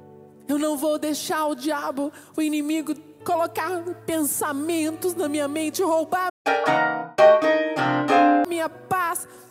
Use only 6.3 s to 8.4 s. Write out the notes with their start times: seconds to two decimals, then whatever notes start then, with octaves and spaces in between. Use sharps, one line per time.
6.46 A#4 D5 E5 G5 G#5
6.66 C#3 E3 A#3 D#4 F#5 A#5
7.18 A3 F#4 G4 D#5 G5 A5
7.42 D#4 E4 A#4
7.76 C3 F3 A#3 C4 D4
8.08 C4 D4 G#4 B4 C5 F5